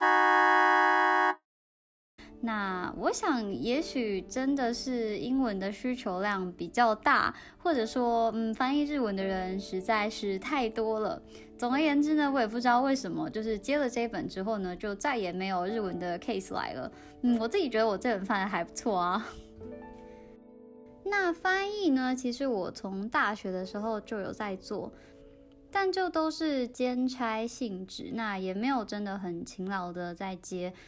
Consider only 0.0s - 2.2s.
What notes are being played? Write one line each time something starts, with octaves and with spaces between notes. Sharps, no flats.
D#4 F#4 G#5 B5